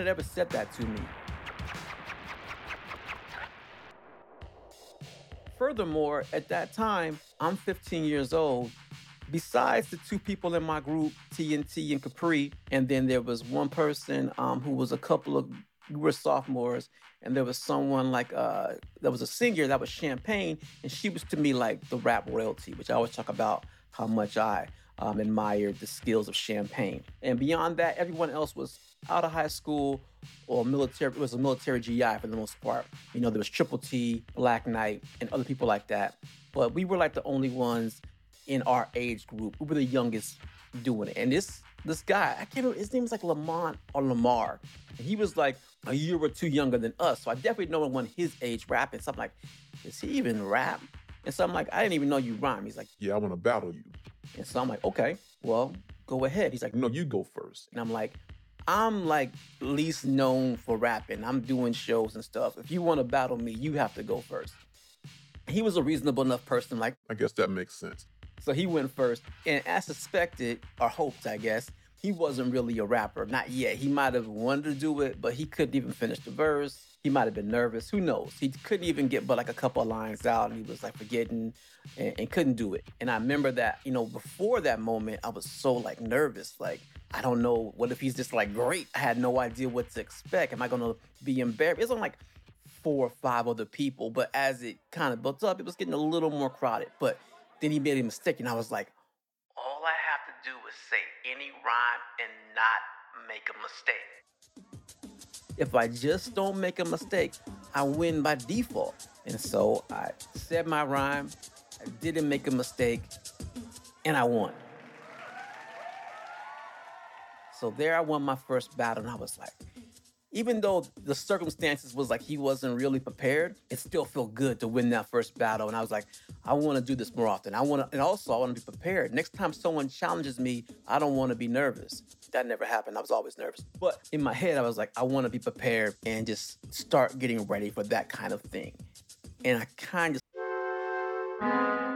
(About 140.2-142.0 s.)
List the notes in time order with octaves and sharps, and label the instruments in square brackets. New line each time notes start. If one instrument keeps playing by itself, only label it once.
[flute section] F#4 A4 C5
[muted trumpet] G#3 [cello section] B3 C4